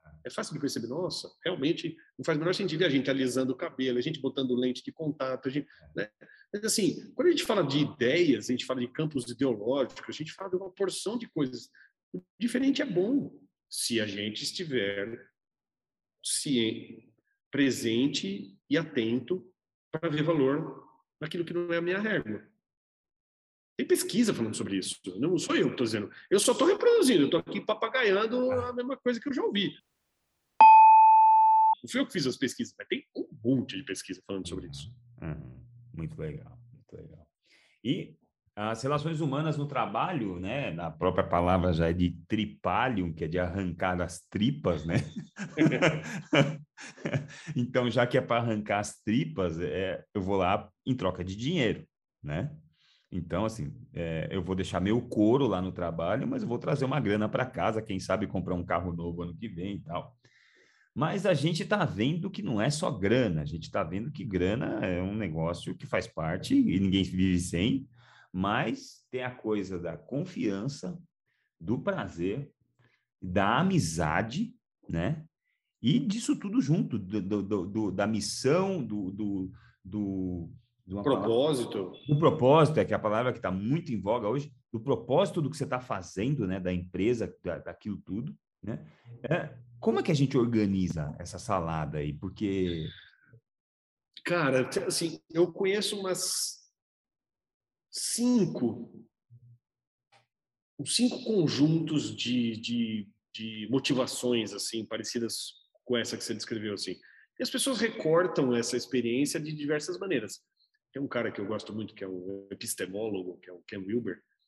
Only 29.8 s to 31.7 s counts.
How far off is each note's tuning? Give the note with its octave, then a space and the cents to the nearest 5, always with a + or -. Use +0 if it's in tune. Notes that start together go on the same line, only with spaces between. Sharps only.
A5 +0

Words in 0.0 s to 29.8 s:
É fácil de perceber, nossa, realmente não faz o menor sentido a gente alisando o cabelo, a gente botando lente de contato, a gente, né? Mas assim, quando a gente fala de ideias, a gente fala de campos ideológicos, a gente fala de uma porção de coisas. O diferente é bom, se a gente estiver ciente, presente e atento para ver valor naquilo que não é a minha régua. Tem pesquisa falando sobre isso. Não sou eu que estou dizendo. Eu só estou reproduzindo. Estou aqui papagaiando a mesma coisa que eu já ouvi.